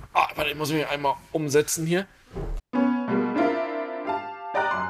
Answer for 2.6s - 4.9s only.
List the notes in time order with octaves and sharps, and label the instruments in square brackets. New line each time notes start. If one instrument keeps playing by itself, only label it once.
[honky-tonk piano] B3 C#4
B2 G3 G#3 A#3
C4 D4 E4 F4 A#4
G4 F5 A5
G4 D5 D#5 G5 A#5 F#6
F#2 C6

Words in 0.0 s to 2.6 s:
Ah, warte, ich muss mich einmal umsetzen hier.